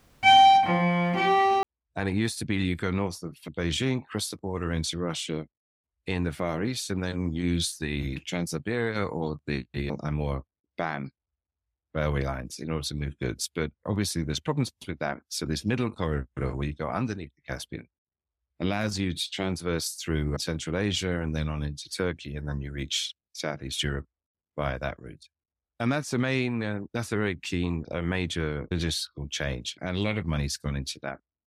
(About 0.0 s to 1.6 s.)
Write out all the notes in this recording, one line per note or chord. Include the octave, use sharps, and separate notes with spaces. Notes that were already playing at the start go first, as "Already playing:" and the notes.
G5
F3
G4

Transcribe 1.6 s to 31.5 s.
and it used to be you go north of Beijing, cross the border into Russia in the Far East and then use the Trans-Siberia or the, Amur BAM railway lines in order to move goods. But obviously there's problems with that. So this middle corridor where you go underneath the Caspian allows you to transverse through Central Asia and then on into Turkey, and then you reach Southeast Europe via that route. And that's the main, uh, that's a very keen, a major logistical change. And a lot of money's gone into that.